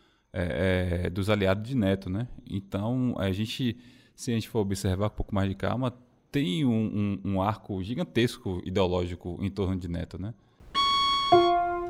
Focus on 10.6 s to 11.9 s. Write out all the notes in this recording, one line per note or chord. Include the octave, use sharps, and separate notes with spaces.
C#6
F4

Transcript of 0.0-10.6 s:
é, é, dos aliados de Neto, né? Então a gente, se a gente for observar com um pouco mais de calma, tem um, um, um arco gigantesco ideológico em torno de Neto, né?